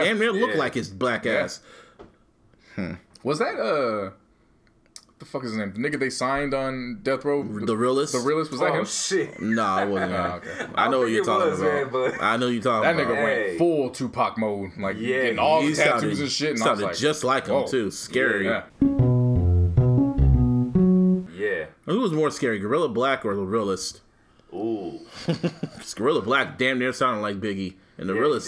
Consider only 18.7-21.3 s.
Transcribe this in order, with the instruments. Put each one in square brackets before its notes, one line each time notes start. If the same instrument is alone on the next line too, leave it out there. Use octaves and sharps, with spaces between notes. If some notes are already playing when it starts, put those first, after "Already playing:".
[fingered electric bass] C#4
B2
F2
B2
C#4
C2
B2
F#3